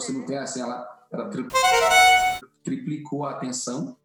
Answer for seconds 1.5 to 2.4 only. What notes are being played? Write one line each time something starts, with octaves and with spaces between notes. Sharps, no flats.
C5
F#5
A#4
E5
F#5